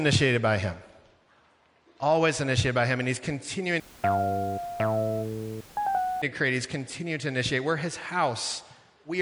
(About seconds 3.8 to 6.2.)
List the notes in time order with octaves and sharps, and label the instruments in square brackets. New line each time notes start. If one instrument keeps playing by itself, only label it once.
[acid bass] G2 [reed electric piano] F5
[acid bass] A2 [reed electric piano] E5
[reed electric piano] G#5
G5
F#5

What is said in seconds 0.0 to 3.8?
initiated by Him. Always initiated by Him. And He's continuing